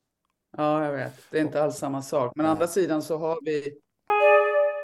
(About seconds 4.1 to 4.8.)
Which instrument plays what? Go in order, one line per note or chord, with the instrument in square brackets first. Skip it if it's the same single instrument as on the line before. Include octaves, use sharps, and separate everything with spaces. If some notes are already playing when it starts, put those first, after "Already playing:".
Already playing: [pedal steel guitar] G#4
[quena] D5